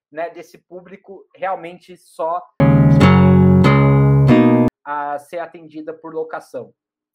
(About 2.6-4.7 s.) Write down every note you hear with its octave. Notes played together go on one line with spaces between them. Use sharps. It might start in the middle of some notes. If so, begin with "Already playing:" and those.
Already playing: D#2 C#3 G#3 C#4
F#2 C#3 F#3
C#2 C#3 G#3
B2 A#3 D#4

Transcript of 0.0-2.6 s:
né, desse público realmente só